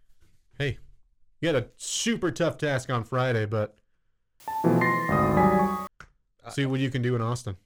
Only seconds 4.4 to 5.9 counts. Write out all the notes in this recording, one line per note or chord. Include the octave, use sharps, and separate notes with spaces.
A5
B2 E3 F3 A3
C6 A6 A#6 C7
G#1 D2 D#6
F#3 G3 D5 G#5 B6
C#6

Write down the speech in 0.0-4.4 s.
hey, you had a super tough task on Friday, but